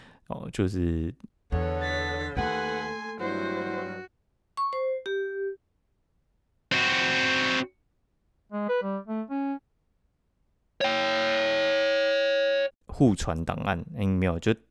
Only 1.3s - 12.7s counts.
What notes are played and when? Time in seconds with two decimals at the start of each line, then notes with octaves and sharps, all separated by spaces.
1.52 E2 D3 B3 A4 C#5
1.82 A6 B6
2.37 D#2 A3 A#3 A4 B4 F#5 G#5 C6
3.20 G2 F#3 E4 F#4 C5
4.57 C#6
4.73 C5
5.06 G4
6.72 C4 F#4
8.52 G#3
8.69 B4
8.83 G3
9.07 A3
9.30 C#4
10.81 C#5 G5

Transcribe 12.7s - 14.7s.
互传档案，哎，没有就。